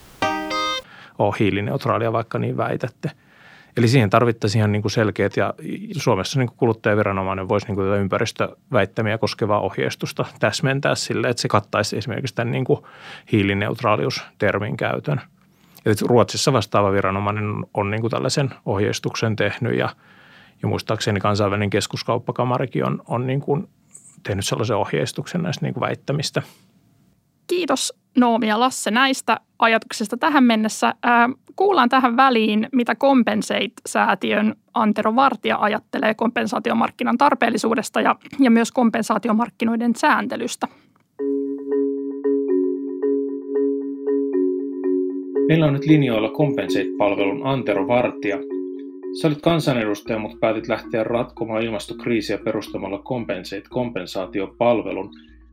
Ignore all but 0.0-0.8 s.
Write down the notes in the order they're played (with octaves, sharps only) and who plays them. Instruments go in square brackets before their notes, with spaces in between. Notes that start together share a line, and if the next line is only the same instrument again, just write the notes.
[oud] D#4 [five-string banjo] G4
[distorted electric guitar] C5 [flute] D#6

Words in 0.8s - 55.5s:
ole hiilineutraalia, vaikka niin väitätte. Eli siihen tarvittaisiin ihan niin kuin selkeät ja Suomessa niin kuin kuluttajaviranomainen voisi niin kuin tätä ympäristöväittämiä koskevaa ohjeistusta täsmentää sille, että se kattaisi esimerkiksi tämän niin kuin hiilineutraaliustermin käytön. Eli Ruotsissa vastaava viranomainen on niin kuin tällaisen ohjeistuksen tehnyt ja, ja muistaakseni kansainvälinen keskuskauppakamarikin on, on niin kuin tehnyt sellaisen ohjeistuksen näistä niin kuin väittämistä. Kiitos Noomi ja Lasse näistä ajatuksista tähän mennessä. Kuullaan tähän väliin, mitä Compensate-säätiön Antero Vartija ajattelee kompensaatiomarkkinan tarpeellisuudesta ja, ja myös kompensaatiomarkkinoiden sääntelystä. Meillä on nyt linjoilla Compensate-palvelun Antero Vartija. Sä olit kansanedustaja, mutta päätit lähteä ratkomaan ilmastokriisiä perustamalla Compensate-kompensaatiopalvelun.